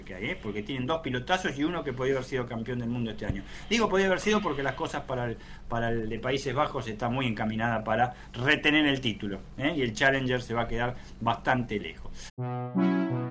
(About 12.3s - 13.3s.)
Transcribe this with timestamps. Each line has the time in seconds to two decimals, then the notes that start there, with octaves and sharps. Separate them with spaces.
12.38 B2
12.74 F#3 C#4 E4
13.09 B2